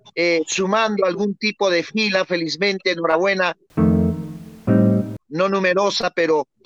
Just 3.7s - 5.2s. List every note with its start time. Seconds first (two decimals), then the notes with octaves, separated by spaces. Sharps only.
3.77 F2 D#3 A3
4.67 A2 G3 C4 D#4